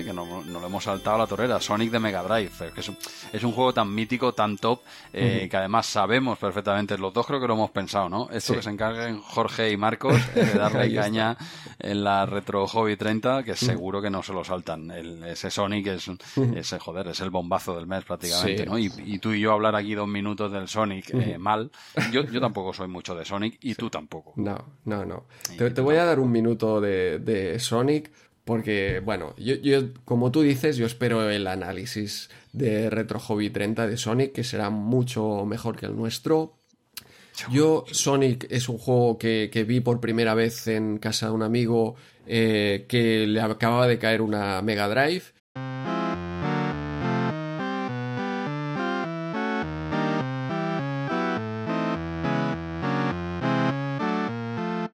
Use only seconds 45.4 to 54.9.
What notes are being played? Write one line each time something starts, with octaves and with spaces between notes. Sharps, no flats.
C3
F3 G#3 C4 E4
F2
D3 F#3 A#3
D2
C3 F3 A3
D#3
G3 C4
B2
G3 B3
D3
G3 C4 F4
E3
A3 C#4 F#4
D#2
D#3 G3 A#3 D4
C3
E3 G3
C#3
F#3 B3 E4 G4
A2
E3 A3 C4 D#4
E2
C#3 E3 G#3 B3
E2
C#3 F#3 A#3 D4
F2
C3 E3 G#3 C4
C#3
F#3 A3 D4
A#2
F3 A3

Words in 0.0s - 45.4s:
que no, no, lo hemos saltado a la torera. Sonic de Mega Drive. Que es, un, es un juego tan mítico, tan top, eh, uh -huh. que además sabemos perfectamente. Los dos creo que lo hemos pensado, ¿no? Esto sí. que se encarguen Jorge y Marcos eh, de darle caña en la Retro Hobby 30, que seguro que no se lo saltan. El, ese Sonic es, ese, joder, es el bombazo del mes prácticamente, sí. ¿no? Y, y, tú y yo hablar aquí dos minutos del Sonic eh, mal. Yo, yo tampoco soy mucho de Sonic y tú tampoco. No, no, no. Te, te, voy a dar un minuto de, de Sonic porque, bueno, yo, yo, como tú dices, yo espero el análisis de Retro Hobby 30 de Sonic, que será mucho mejor que el nuestro. Yo, Sonic es un juego que, que vi por primera vez en casa de un amigo eh, que le acababa de caer una Mega Drive